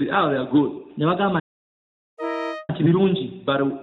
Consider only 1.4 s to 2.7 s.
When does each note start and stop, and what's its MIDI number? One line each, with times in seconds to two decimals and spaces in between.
2.20 2.49 64
2.20 2.49 70
2.20 2.60 75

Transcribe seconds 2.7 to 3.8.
nti birungi But